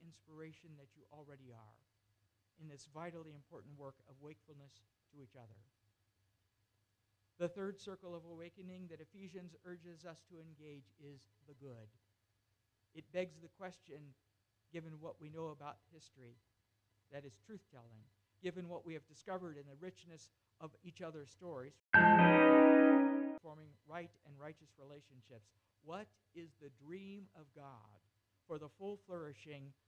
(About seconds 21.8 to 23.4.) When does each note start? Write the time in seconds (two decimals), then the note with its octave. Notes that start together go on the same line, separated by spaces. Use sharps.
21.94 F3 G#3 A5 G6
22.19 C#4 D#4 G4 B4 D#5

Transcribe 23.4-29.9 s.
forming right and righteous relationships, what is the dream of God for the full flourishing